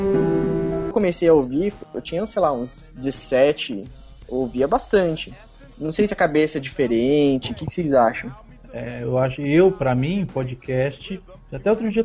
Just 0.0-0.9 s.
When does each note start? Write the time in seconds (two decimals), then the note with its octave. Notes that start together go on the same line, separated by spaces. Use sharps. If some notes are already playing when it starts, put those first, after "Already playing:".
Already playing: G3
0.14 E3
0.43 E3
0.72 E4